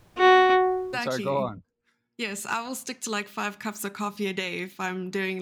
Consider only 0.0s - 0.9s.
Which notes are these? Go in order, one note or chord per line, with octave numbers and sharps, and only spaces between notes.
F#4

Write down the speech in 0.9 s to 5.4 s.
Exactly. Sorry, go on. Yes, I will stick to like five cups of coffee a day if I'm doing